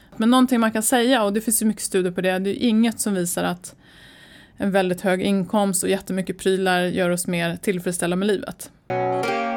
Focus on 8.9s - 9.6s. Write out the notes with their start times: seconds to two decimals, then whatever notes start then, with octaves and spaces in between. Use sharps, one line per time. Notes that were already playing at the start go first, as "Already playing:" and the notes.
Already playing: B2 F#3 C#4
9.23 A#3 C#4 G4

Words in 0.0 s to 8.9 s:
Men någonting man kan säga, och det finns ju mycket studier på det, det är inget som visar att en väldigt hög inkomst och jättemycket prylar gör oss mer tillfredsställda med livet.